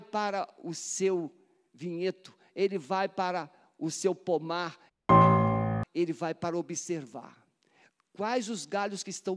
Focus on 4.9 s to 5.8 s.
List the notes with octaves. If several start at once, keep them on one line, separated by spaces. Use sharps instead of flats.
A1 C6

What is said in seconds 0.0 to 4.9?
para o seu vinhedo, ele vai para o seu pomar,